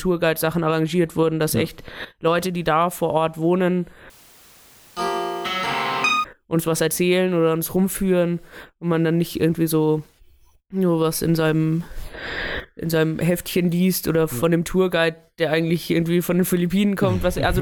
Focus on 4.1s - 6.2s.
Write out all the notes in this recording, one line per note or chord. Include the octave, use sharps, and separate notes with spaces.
F3 A#3 G4
F#3 E5
D2 C3 E3 A#3
D#6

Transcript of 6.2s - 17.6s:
uns was erzählen oder uns rumführen und man dann nicht irgendwie so nur was in seinem in seinem Heftchen liest oder von dem Tourguide, der eigentlich irgendwie von den Philippinen kommt, was also